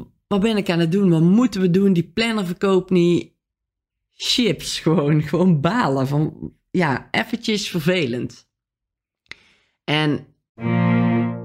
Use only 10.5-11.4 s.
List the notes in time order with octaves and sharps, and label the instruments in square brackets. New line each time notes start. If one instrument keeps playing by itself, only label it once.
[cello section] A#2 F3 A#3